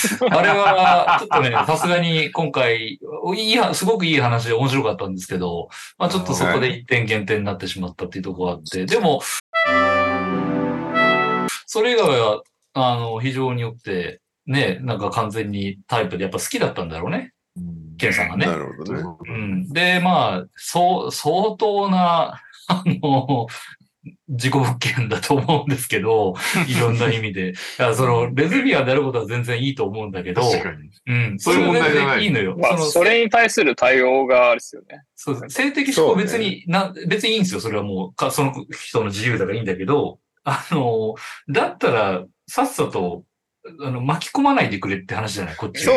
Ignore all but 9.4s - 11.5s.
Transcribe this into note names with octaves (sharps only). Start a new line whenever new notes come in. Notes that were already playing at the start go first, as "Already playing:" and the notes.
E5
F#2 F#3 C4 G4 D5
E2 C3 E3 B3 D4
D3 F#3 B3 F#4 A4 E5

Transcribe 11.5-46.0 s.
それ以外は、あの、非常に良くて、ね、なんか完全にタイプでやっぱ好きだったんだろうね、ケンさんがね。なるほどね。うん。で、まあ、そう、相当な、あの、自己物件だと思うんですけど、いろんな意味で。いや、その、レズビアンであることは全然いいと思うんだけど、確かに。うん。そういう問題じゃないそれは全然いいのよ。まあ、のそれに対する対応があれですよね。そうです性的思考別に、な、別にいいんですよ。それはもう、か、その人の自由だからいいんだけど、あの、だったら、さっさと、あの、巻き込まないでくれって話じゃない、こっちは。